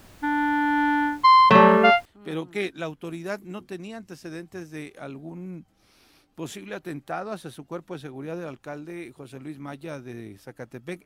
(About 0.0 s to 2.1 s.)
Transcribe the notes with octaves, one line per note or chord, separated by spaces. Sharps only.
D4
C6
F#3 G3 A3
F5